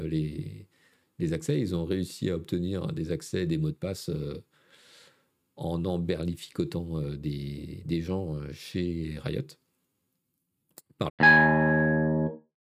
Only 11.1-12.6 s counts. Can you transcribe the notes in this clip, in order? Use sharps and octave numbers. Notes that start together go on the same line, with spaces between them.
D#2 G#5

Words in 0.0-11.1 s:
les, accès, ils ont réussi à obtenir des accès, des mots de passe en emberlificotant des, des gens chez Riot par